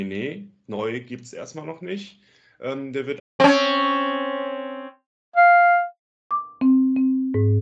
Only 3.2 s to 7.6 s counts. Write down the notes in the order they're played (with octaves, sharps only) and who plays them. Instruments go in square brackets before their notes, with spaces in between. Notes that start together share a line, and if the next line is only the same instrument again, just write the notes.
[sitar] C4 C#4
[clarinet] F5
[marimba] D6
C4
C4
G#2